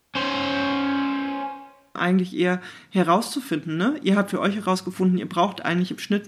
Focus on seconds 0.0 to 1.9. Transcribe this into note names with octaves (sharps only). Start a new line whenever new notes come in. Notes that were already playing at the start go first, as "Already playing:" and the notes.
C#4 C5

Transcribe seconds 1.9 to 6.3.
eigentlich eher herauszufinden? Ne? Ihr habt für euch herausgefunden, ihr braucht eigentlich im Schnitt